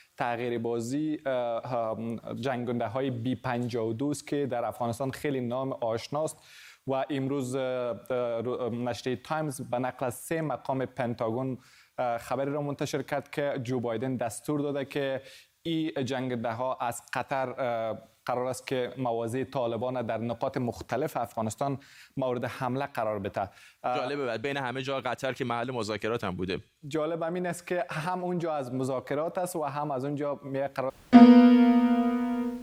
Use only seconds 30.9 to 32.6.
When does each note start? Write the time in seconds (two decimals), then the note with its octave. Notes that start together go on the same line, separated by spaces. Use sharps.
31.13 A#3 B3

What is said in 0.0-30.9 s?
تغییر بازی جنگنده های بی 52 که در افغانستان خیلی نام آشناست و امروز نشریه تایمز به نقل از سه مقام پنتاگون خبری را منتشر کرد که جو بایدن دستور داده که این جنگنده ها از قطر قرار است که مواضع طالبان در نقاط مختلف افغانستان مورد حمله قرار بده جالبه بین همه جا قطر که محل مذاکرات هم بوده. جالب همین است که هم اونجا از مذاکرات است و هم از اونجا می قرار